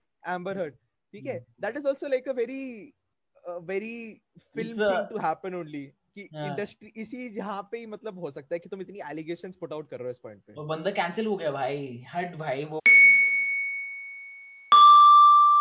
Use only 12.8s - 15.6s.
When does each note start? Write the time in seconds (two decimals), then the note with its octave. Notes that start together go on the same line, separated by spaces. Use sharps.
12.86 C#7
14.72 D6